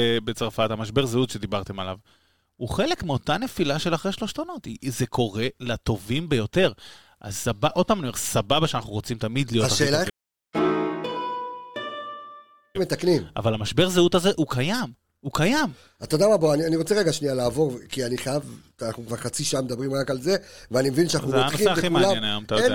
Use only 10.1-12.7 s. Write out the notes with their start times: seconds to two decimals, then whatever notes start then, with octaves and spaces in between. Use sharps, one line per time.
10.55 E3 A3 C#4 D#4 F4 F#4
11.04 B4
11.76 D5